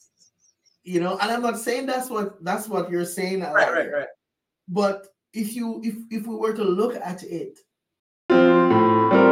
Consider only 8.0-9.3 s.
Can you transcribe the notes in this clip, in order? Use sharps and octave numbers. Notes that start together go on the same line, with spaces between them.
F3 C4 F4
A2
G3 C4 F4 A#4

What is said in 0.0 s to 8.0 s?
You know, and I'm not saying that's what that's what you're saying. Right, right, right. But if you if if we were to look at it,